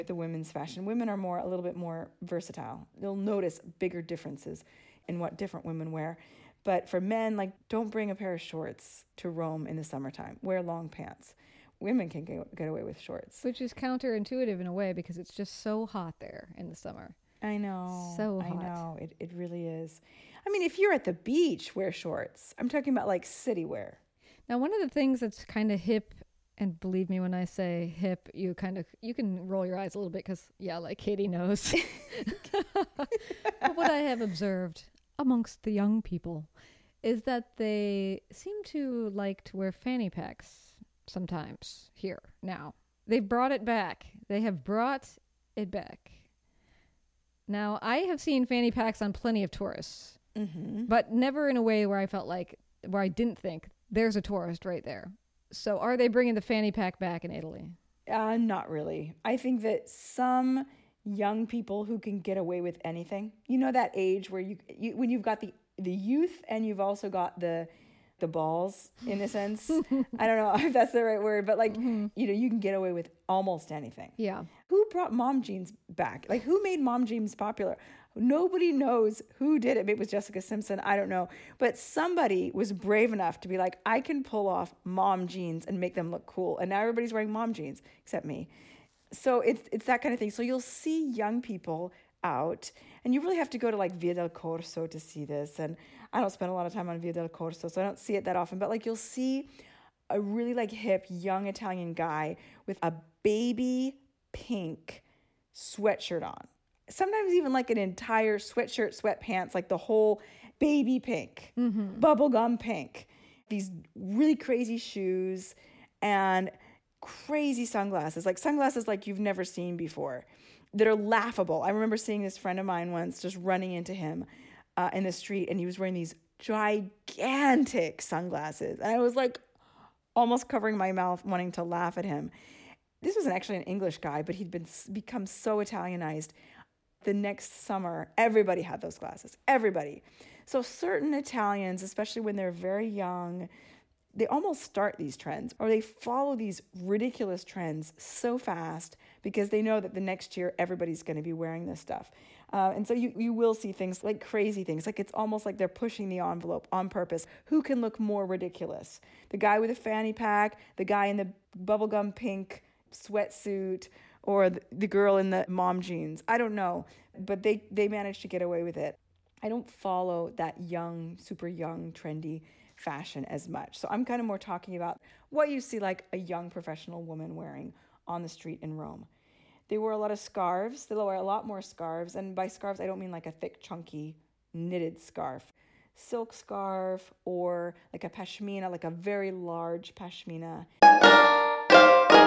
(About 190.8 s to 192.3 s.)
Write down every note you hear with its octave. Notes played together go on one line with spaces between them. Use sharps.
G#5
D4 A#4 F#5
G4 C5 F5
G#4 A#4 D#5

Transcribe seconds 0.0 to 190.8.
with the women's fashion. Women are more, a little bit more versatile. You'll notice bigger differences in what different women wear. But for men, like, don't bring a pair of shorts to Rome in the summertime. Wear long pants. Women can get, get away with shorts. Which is counterintuitive in a way because it's just so hot there in the summer. I know. So hot. I know. It, it really is. I mean, if you're at the beach, wear shorts. I'm talking about like city wear. Now, one of the things that's kind of hip, and believe me when I say hip, you kind of you can roll your eyes a little bit because yeah, like Katie knows. but what I have observed amongst the young people is that they seem to like to wear fanny packs sometimes here now. They've brought it back. They have brought it back. Now, I have seen fanny packs on plenty of tourists, Mm-hmm. but never in a way where I felt like, where I didn't think, there's a tourist right there. So, are they bringing the fanny pack back in Italy? Uh, not really. I think that some young people who can get away with anything, you know, that age where you, you when you've got the the youth and you've also got the the balls in a sense. I don't know if that's the right word, but like mm-hmm. you know, you can get away with almost anything. Yeah. Who brought mom jeans back? Like who made mom jeans popular? Nobody knows who did it. Maybe it was Jessica Simpson. I don't know. But somebody was brave enough to be like, I can pull off mom jeans and make them look cool. And now everybody's wearing mom jeans except me. So it's it's that kind of thing. So you'll see young people out and you really have to go to like Via del Corso to see this and I don't spend a lot of time on Via del Corso so I don't see it that often but like you'll see a really like hip young Italian guy with a baby pink sweatshirt on. Sometimes even like an entire sweatshirt, sweatpants, like the whole baby pink, mm-hmm. bubblegum pink. These really crazy shoes and crazy sunglasses, like sunglasses like you've never seen before that are laughable. I remember seeing this friend of mine once just running into him uh, in the street and he was wearing these gigantic sunglasses. And I was like almost covering my mouth wanting to laugh at him. This was actually an English guy, but he'd been become so Italianized. The next summer, everybody had those glasses. Everybody. So certain Italians, especially when they're very young, they almost start these trends or they follow these ridiculous trends so fast because they know that the next year everybody's going to be wearing this stuff. Uh, and so you, you will see things like crazy things. Like it's almost like they're pushing the envelope on purpose. Who can look more ridiculous? The guy with a fanny pack, the guy in the bubblegum pink sweatsuit, or the, the girl in the mom jeans. I don't know, but they, they managed to get away with it. I don't follow that young, super young, trendy fashion as much. So I'm kind of more talking about what you see like a young professional woman wearing on the street in Rome. They wear a lot of scarves. They wear a lot more scarves. And by scarves, I don't mean like a thick, chunky knitted scarf. Silk scarf or like a pashmina, like a very large pashmina.